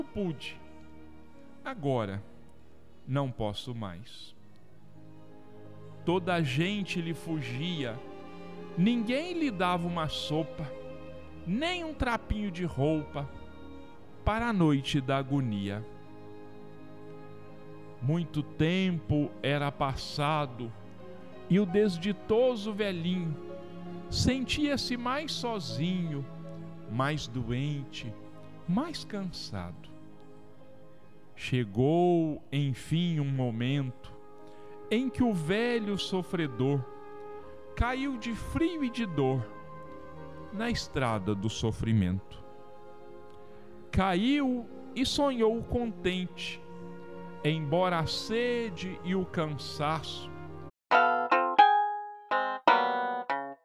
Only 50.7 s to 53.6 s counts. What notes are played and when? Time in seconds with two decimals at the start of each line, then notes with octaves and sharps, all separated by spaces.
50.91 B2 B3 A4 F5
51.31 C4 F4 A4
51.58 G#4 G5 G#5
52.31 G#3 C4
52.67 F#3 G3 A#3 B3
53.30 C#3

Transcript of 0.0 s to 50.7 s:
pude, agora não posso mais. Toda a gente lhe fugia Ninguém lhe dava uma sopa, nem um trapinho de roupa para a noite da agonia. Muito tempo era passado e o desditoso velhinho sentia-se mais sozinho, mais doente, mais cansado. Chegou, enfim, um momento em que o velho sofredor caiu de frio e de dor na estrada do sofrimento. Caiu e sonhou contente, embora a sede e o cansaço,